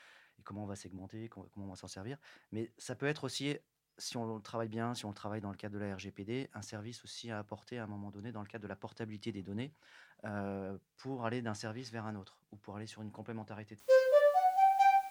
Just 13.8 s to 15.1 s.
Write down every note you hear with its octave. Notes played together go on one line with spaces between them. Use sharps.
C5
D5
F#5
G5
G5